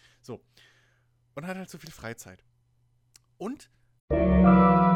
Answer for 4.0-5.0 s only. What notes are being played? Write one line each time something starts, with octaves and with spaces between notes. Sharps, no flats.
C#2 F#3 E4 A#4 D5
E3 B4 F5 D6 E6